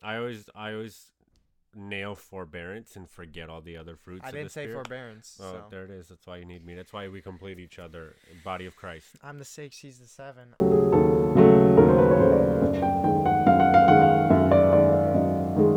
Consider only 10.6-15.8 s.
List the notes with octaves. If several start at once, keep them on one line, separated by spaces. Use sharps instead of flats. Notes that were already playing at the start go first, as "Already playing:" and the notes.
Already playing: D#2 C#3 F#3 A3 G4 A4
G#4
D#2 A4
C#3 F#3 A3
D#2 A#4
C5
B4
C#5
C#3 F#3 A3 C5
D5
C#5
F#2 D5
G5
D#3 G#3 G5
F#5
F#2 F5
F#5
F5
D#3 G#3 F#5
F5
F#2 E5
D5
D#3 G#3 D5
D5
F#2 D#5
D#3 G#3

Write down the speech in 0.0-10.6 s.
I always, I always nail forbearance and forget all the other fruits. I of didn't the say Spirit. forbearance. Oh, so. there it is. That's why you need me. That's why we complete each other. Body of Christ. I'm the six, he's the seven.